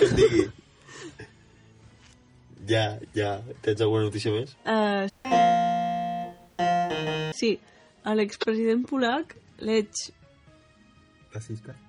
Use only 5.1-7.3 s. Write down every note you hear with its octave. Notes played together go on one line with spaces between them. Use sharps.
C4
F3 A#3
F3
D#3
D#3